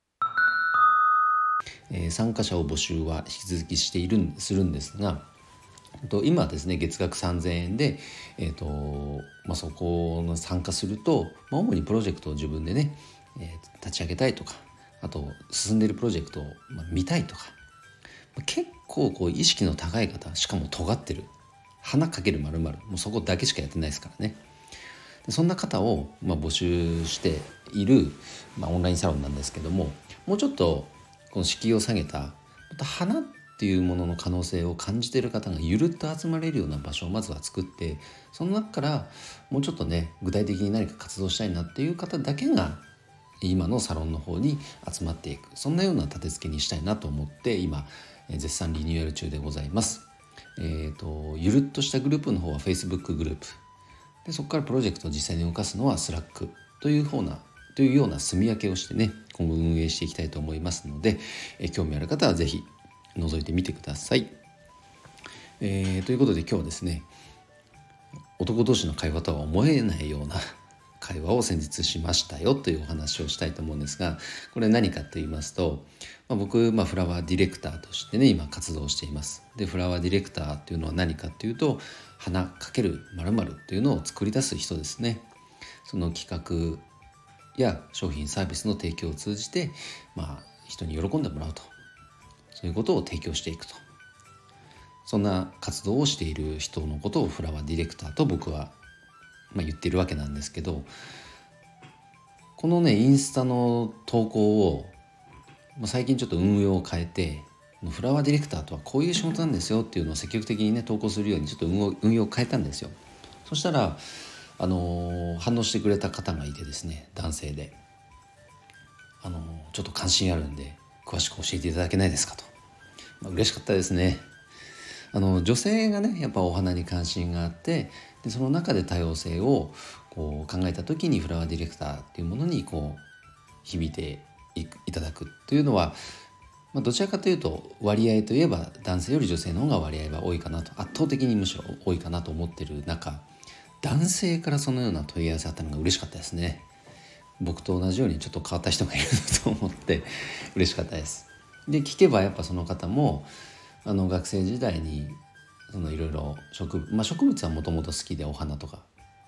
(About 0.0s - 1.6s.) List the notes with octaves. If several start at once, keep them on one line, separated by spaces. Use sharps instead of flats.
E6
F#6
E6
D#6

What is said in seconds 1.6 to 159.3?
えー、参加者を募集は引き続きしているんするんですが 今ですね月額3000円で、えーとまあ、そこの参加すると、まあ、主にプロジェクトを自分でね、えー、立ち上げたいとかあと進んでいるプロジェクトを見たいとか結構こう意識の高い方しかも尖ってる。花かけるまるもうそこだけしかやってないですからね。そんな方を、まあ、募集している、まあ、オンラインサロンなんですけどももうちょっとこの敷居を下げたまた花っていうものの可能性を感じている方がゆるっと集まれるような場所をまずは作ってその中からもうちょっとね具体的に何か活動したいなっていう方だけが今のサロンの方に集まっていく。そんなような立て付けにしたいなと思って今絶賛リニューアル中でございます。えーと、ゆるっとしたグループの方は Facebook グループ でそこからプロジェクトを実際に動かすのは Slack という方なというような住み分けをしてね今後運営していきたいと思いますので、え興味ある方は是非覗いてみてください。えー、ということで今日はですね男同士の会話とは思えないような会話を先日しましたよというお話をしたいと思うんですがこれ何かと言いますと、まあ、僕、まあ、フラワーディレクターとしてね今活動しています。でフラワーディレクターっていうのは何かっていうと花かけるまるっていうのを作り出す人ですね。その企画や商品サービスの提供を通じて、まあ、人に喜んでもらうと。そういうことを提供していくと。そんな活動をしている人のことをフラワーディレクターと僕はまあ、言ってるわけなんですけどこのねインスタの投稿を、ま、最近ちょっと運用を変えてフラワーディレクターとはこういう仕事なんですよっていうのを積極的にね投稿するようにちょっと運用を変えたんですよ。そしたらあのー、反応してくれた方がいてですね男性で。あのー、ちょっと関心あるんで詳しく教えていただけないですかと、まあ、嬉しかったですね。あの女性がねやっぱお花に関心があってでその中で多様性をこう考えた時にフラワーディレクターっていうものにこう響いていただくというのは、まあ、どちらかというと割合といえば男性より女性の方が割合は多いかなと圧倒的にむしろ多いかなと思ってる中男性からそのような問い合わせあったのが嬉しかったですね。僕と同じようにちょっと変わった人がいると思って嬉しかったです。で聞けばやっぱその方もあの学生時代にいろいろ植,、まあ、植物はもともと好きでお花とか。